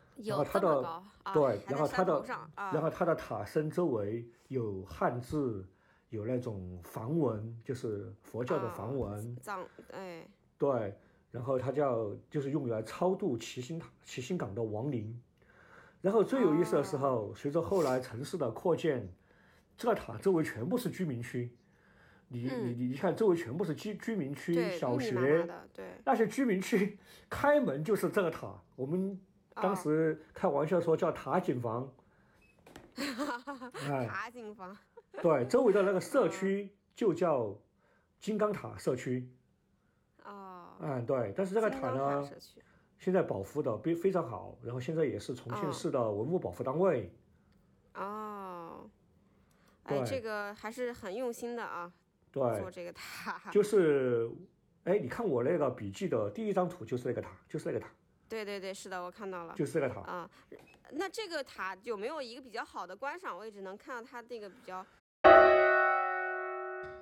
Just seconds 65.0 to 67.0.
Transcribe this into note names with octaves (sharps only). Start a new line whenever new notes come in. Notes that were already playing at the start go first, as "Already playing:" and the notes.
F#4 C#5 D#5 E5 F#5 G5